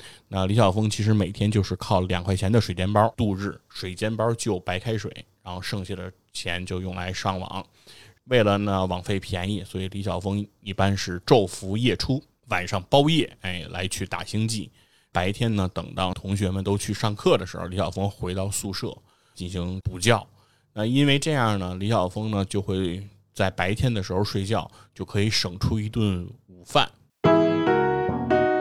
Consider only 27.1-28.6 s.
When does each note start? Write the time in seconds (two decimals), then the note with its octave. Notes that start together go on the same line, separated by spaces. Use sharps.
27.24 G#2 E3 G#3 B3 E4 G#4
27.66 C#2 C#3 G#3 F#4 A#4
28.08 E2 B2 A#3 C#4
28.30 D#4 F#4